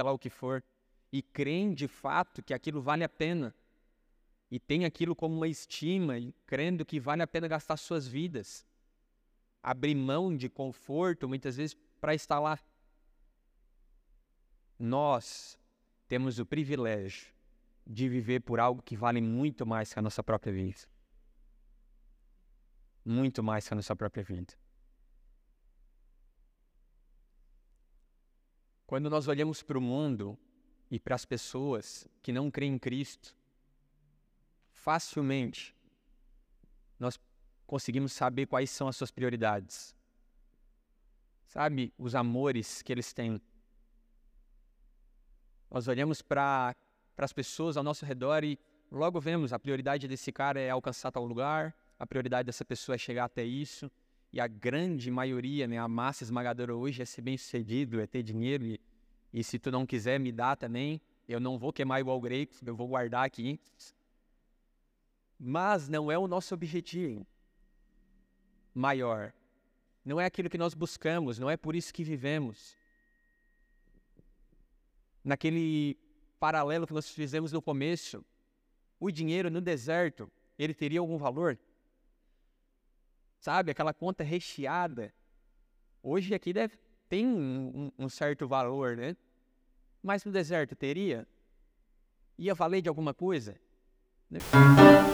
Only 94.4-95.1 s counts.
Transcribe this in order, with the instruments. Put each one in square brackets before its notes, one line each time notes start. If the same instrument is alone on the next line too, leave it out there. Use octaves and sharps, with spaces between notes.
[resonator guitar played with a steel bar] C#3
G3 D4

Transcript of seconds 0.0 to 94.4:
lá o que for, e creem de fato que aquilo vale a pena. E tem aquilo como uma estima, e crendo que vale a pena gastar suas vidas. Abrir mão de conforto, muitas vezes, para estar lá. Nós temos o privilégio de viver por algo que vale muito mais que a nossa própria vida. Muito mais que a nossa própria vida. Quando nós olhamos para o mundo e para as pessoas que não creem em Cristo, facilmente nós conseguimos saber quais são as suas prioridades. Sabe, os amores que eles têm. Nós olhamos para as pessoas ao nosso redor e logo vemos a prioridade desse cara é alcançar tal lugar, a prioridade dessa pessoa é chegar até isso. E a grande maioria, né, a massa esmagadora hoje é ser bem sucedido, é ter dinheiro. E, e se tu não quiser me dar também, eu não vou queimar igual grego, eu vou guardar aqui. Mas não é o nosso objetivo maior. Não é aquilo que nós buscamos, não é por isso que vivemos naquele paralelo que nós fizemos no começo, o dinheiro no deserto, ele teria algum valor? Sabe, aquela conta recheada. Hoje aqui deve tem um, um certo valor, né? Mas no deserto teria? Ia valer de alguma coisa? Não